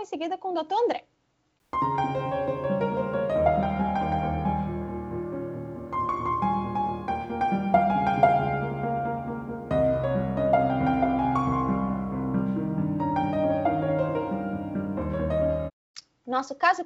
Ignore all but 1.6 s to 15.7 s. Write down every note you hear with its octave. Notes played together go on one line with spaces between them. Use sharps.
C6
C#3 A#5
G5
C#3
C5
C#3
C#5
C#3 C5
C#5
G3
A#4
A#3
C5
A#3 C#5
D#5
D#2
F5
G3
G5
G3 G#5
G5
D#2
G5
D#2
G3 G#5
A#2
A#2
A#2
C#4
A#2
A#2
C6
A#2
C#6
A#2
C6
G3 G#5
A#2
G#5
A#2
A#3 G5
A#3
G5
G3
G3 F5
G#5
C#3
G5
C#3
F5
C#2
A#3
A#3
A#3
A#3
A#3
C2 D#5
C3
C#5
G3
C#4 D#5
F5
C3
G5
C2
G5
C3 F5
G#5
C3
C#6
C2
C6
G3
G3
C3
G3
D#3
G2
C#4 A#5
G5
G2
D#5
C#4
C#5
D#3 F5
C#5
C#4
C5
D#3
A#4
G3
G2
G3
D#2 C5
C#5
D#2
D#5
C#4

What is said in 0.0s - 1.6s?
em seguida com o Dr. André.